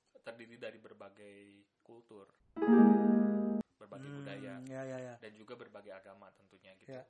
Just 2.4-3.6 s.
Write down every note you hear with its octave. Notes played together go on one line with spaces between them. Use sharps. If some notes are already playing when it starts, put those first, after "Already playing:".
E4
G#4
A#3
G4
G#3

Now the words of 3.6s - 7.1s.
berbagai hmm, budaya Ya, ya, ya. dan juga berbagai agama tentunya gitu Ya.